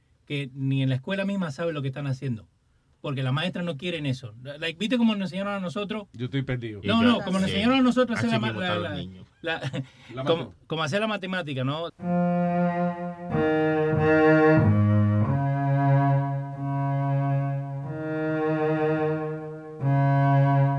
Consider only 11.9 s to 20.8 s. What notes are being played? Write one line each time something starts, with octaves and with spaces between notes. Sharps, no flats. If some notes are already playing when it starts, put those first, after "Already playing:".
F3
D#3
D#3
G#2
C#3
C#3
D#3
C#3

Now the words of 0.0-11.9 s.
que ni en la escuela misma sabe lo que están haciendo. Porque las maestras no quieren eso. Like, ¿Viste cómo nos enseñaron a nosotros? Yo estoy perdido. No, no, como nos enseñaron a nosotros a hacer la, la- la-. La- La como, hacer la matemática, ¿no?